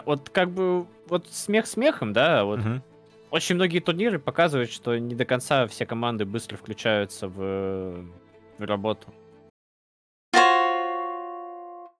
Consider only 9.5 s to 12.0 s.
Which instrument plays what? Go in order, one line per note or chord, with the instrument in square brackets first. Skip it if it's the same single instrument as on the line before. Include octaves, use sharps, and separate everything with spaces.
[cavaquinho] F4 F#4 C5 C#5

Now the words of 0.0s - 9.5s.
Вот как бы, вот смех смехом, да, вот Мгм. очень многие турниры показывают, что не до конца все команды быстро включаются в, в работу.